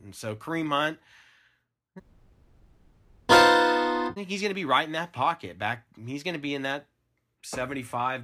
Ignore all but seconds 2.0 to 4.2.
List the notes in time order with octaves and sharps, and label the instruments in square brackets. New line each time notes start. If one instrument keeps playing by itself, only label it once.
[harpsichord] B3 D#4 F4 C5 F#5 A5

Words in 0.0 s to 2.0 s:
And so Kareem Hunt, I